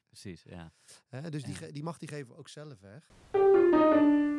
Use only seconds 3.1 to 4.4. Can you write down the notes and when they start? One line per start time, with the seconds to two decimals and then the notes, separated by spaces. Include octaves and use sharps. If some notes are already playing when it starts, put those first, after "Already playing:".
3.34 G4
3.54 F4
3.73 D#4
3.91 D4